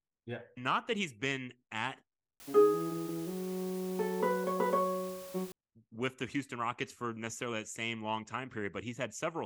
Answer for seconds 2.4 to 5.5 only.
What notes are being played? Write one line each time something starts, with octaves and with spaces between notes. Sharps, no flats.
C#3
D#3 G#4
E3
E3
E3
F#3
A4
B4
C#5
B4
C#5
F#3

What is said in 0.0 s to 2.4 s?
Yeah. Not that he's been at